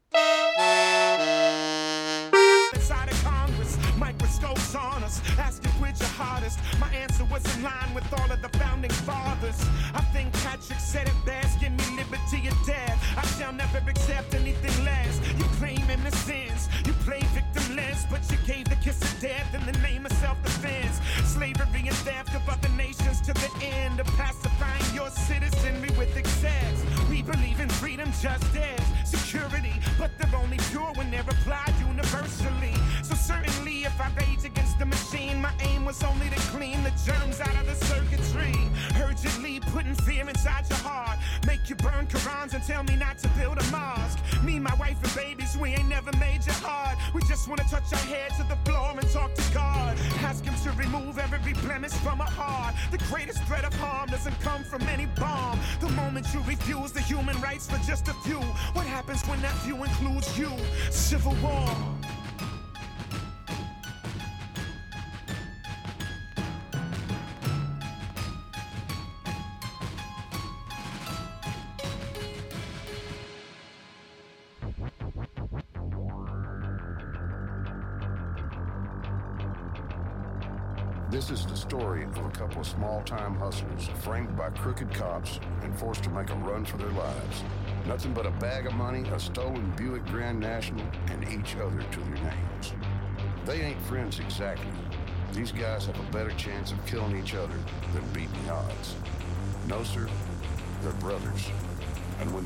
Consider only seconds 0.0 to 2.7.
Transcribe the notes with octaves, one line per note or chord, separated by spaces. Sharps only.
D#4 E5
F#3 A5
D#3
G4 A#4